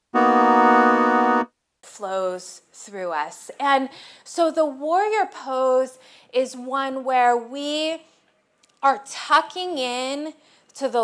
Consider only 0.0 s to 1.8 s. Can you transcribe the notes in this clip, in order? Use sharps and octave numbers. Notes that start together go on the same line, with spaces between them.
A#3 B3 D#4 F#4